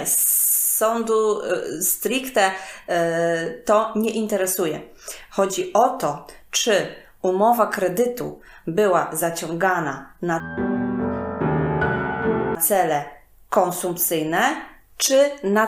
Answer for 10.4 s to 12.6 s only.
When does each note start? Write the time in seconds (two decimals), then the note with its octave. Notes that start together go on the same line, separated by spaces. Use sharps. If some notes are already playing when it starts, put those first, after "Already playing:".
Already playing: E2 G6
10.57 B2 G3
10.99 F1
11.40 D#2 C#3 F#3
11.81 C2 F#6
12.22 C3 F3 A3